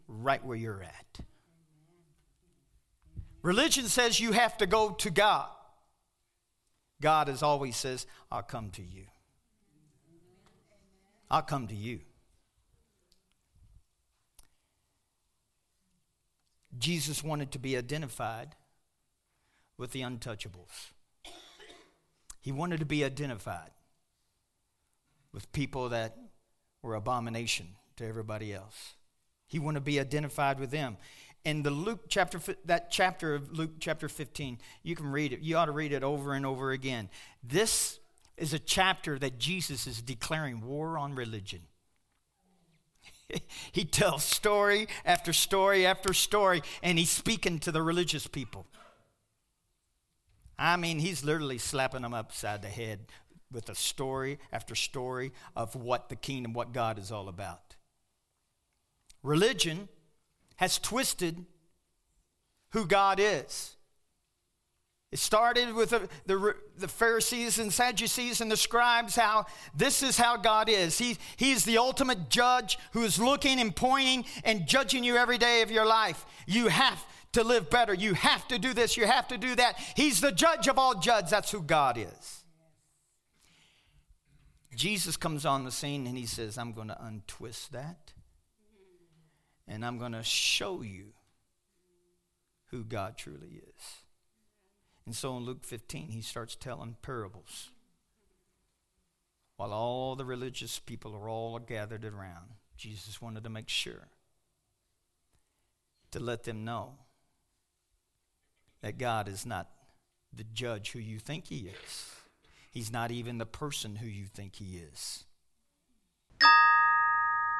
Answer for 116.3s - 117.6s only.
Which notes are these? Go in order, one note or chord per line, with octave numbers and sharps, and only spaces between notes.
A#5 D#6 G#6 A#6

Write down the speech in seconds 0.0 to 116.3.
right where you're at. Religion says you have to go to God. God, as always, says, I'll come to you. I'll come to you. Jesus wanted to be identified with the untouchables. He wanted to be identified with people that were abomination to everybody else. He wanted to be identified with them. In the Luke chapter, that chapter of Luke chapter 15, you can read it. You ought to read it over and over again. This is a chapter that Jesus is declaring war on religion. he tells story after story after story, and he's speaking to the religious people. I mean, he's literally slapping them upside the head with a story after story of what the kingdom, what God is all about. Religion has twisted who God is. It started with the, the, the, Pharisees and Sadducees and the scribes, how this is how God is. He, he is the ultimate judge who is looking and pointing and judging you every day of your life. You have to live better. You have to do this. You have to do that. He's the judge of all judges. That's who God is. Jesus comes on the scene and he says, I'm going to untwist that and I'm going to show you who God truly is. And so in Luke 15, he starts telling parables. While all the religious people are all gathered around, Jesus wanted to make sure to let them know that God is not the judge who you think he is. He's not even the person who you think he is.